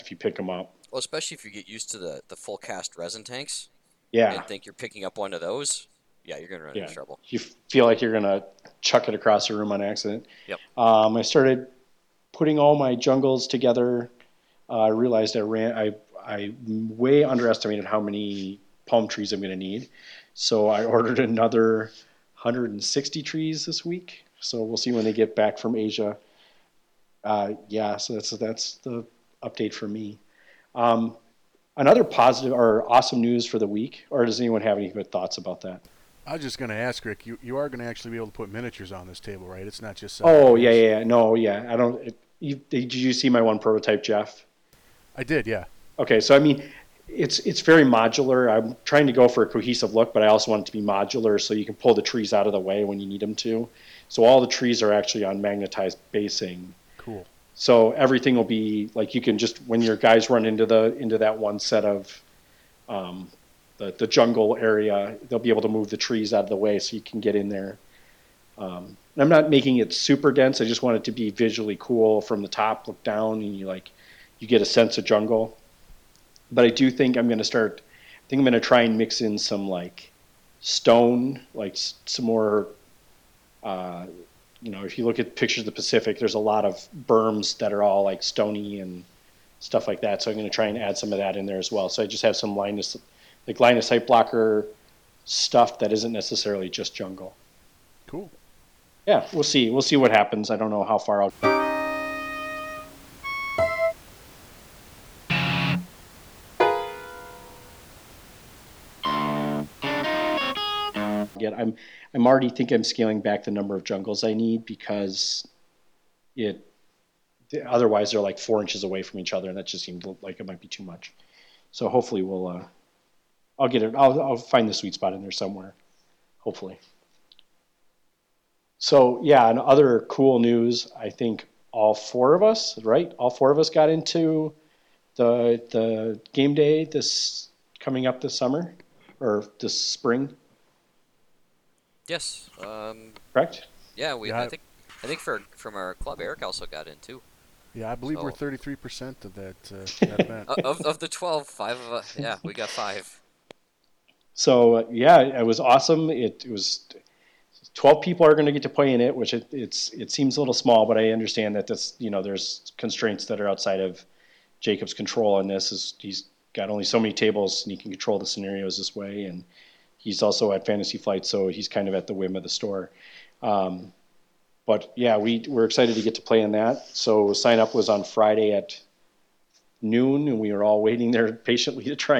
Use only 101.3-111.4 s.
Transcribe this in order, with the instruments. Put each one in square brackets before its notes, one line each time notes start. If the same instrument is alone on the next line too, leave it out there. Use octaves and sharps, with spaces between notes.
[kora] C#4 D#4 G4 [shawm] D6
[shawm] D#5
C#6
[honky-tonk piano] E5 [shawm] C6
[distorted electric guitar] F2 C#3
[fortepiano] F4 G#4 A#4 B4
[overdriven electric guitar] D2 C6
C#3 D4
D#4 F4
C4 C#5
G#4
G#2